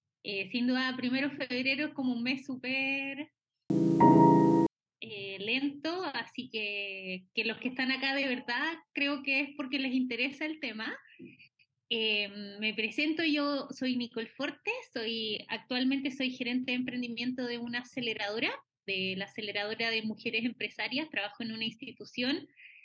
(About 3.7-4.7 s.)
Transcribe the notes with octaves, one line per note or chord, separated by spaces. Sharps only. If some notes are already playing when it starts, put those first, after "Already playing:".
Already playing: C#3 E3 G3 D#4
C#3 E3 G3 B3 D#4 A#5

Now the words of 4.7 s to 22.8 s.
eh, lento, así que, que, los que están acá de verdad creo que es porque les interesa el tema. Eh, me presento, yo soy Nicole Forte, soy, actualmente soy gerente de emprendimiento de una aceleradora, de la aceleradora de mujeres empresarias, trabajo en una institución